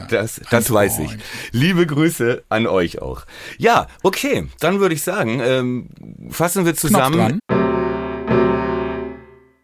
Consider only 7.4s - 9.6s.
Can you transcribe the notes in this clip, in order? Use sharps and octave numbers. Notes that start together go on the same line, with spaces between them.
D2 C3 F#3
D2 C3 F#3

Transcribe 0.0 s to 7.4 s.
Das, das weiß ich. Liebe Grüße an euch auch. Ja, okay. Dann würde ich sagen, ähm, fassen wir zusammen.